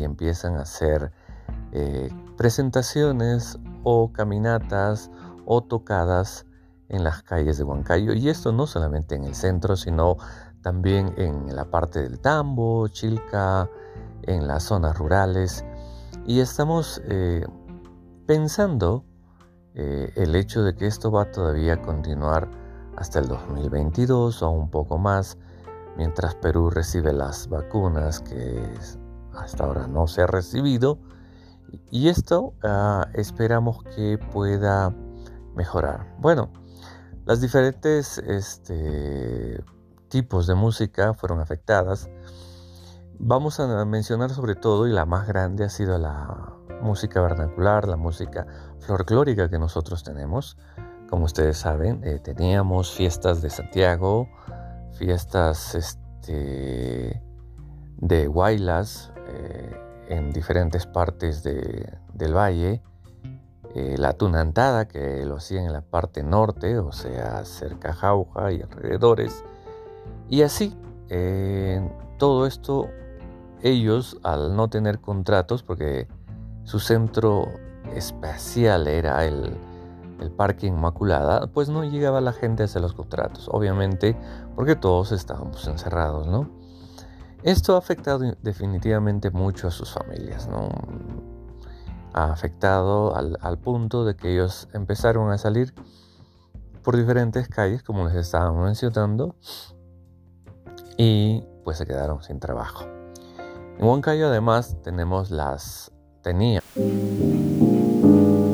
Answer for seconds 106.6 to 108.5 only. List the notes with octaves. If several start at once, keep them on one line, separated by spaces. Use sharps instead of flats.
G#2 G3 C4
F2 D3 G3 A#3 D#4
A#2 F3 G#3 D4
G2 D#3 G#3 D4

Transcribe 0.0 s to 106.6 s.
empiezan a hacer eh, presentaciones o caminatas o tocadas en las calles de Huancayo y esto no solamente en el centro sino también en la parte del Tambo, Chilca, en las zonas rurales y estamos eh, pensando eh, el hecho de que esto va todavía a continuar hasta el 2022 o un poco más, mientras Perú recibe las vacunas que hasta ahora no se ha recibido. Y esto ah, esperamos que pueda mejorar. Bueno, las diferentes este, tipos de música fueron afectadas. Vamos a mencionar sobre todo, y la más grande ha sido la música vernacular, la música folclórica que nosotros tenemos. Como ustedes saben, eh, teníamos fiestas de Santiago, fiestas este, de Huaylas eh, en diferentes partes del valle, eh, la tunantada que lo hacían en la parte norte, o sea, cerca Jauja y alrededores, y así todo esto ellos, al no tener contratos, porque su centro espacial era el, Parque Inmaculada, pues no llegaba la gente a hacer los contratos, obviamente porque todos estábamos encerrados, ¿no? Esto ha afectado definitivamente mucho a sus familias. Ha afectado al, al punto de que ellos empezaron a salir por diferentes calles, como les estaba mencionando, y pues se quedaron sin trabajo. En Huancayo además teníamos las